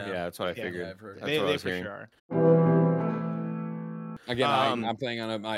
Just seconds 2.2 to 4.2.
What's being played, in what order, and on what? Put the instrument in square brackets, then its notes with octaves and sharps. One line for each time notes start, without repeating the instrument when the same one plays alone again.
[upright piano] B2 G3 C4 G4 [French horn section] E3
[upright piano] B2 G3 C4 G4
E3 A3 E4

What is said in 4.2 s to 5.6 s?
Again, um, I, am playing on a, my.